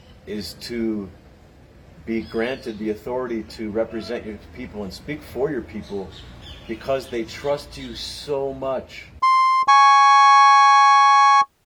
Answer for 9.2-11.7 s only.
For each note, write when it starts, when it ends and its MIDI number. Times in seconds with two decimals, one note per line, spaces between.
9.23 9.62 84
9.68 11.41 80
9.68 11.41 85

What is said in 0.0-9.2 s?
is to be granted the authority to represent your people and speak for your people because they trust you so much.